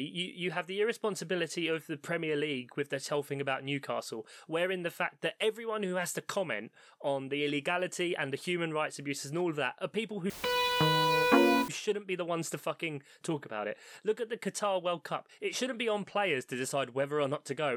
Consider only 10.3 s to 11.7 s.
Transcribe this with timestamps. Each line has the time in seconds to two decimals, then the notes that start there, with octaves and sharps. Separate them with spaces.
10.45 B4
10.81 D#3
11.32 A#3 C#4 F4